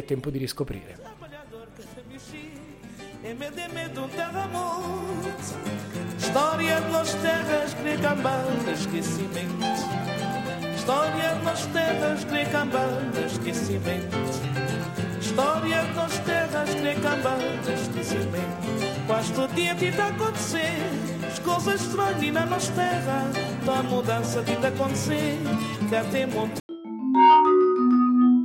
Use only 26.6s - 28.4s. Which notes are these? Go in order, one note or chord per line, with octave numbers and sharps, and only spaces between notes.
E4
A3
C4
F#4 A#5
D4 D#6
F#4 D#6
A#3 D#6
B3 D#6
E4 D#6
B3
E4